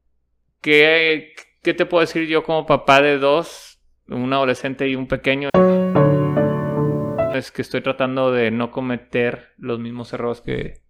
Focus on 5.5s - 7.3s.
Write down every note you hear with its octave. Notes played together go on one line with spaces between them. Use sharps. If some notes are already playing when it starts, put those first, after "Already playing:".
F#3 C#5
D3 C#5
A3 D5
D3
E5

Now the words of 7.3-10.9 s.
Es que estoy tratando de no cometer los mismos errores que...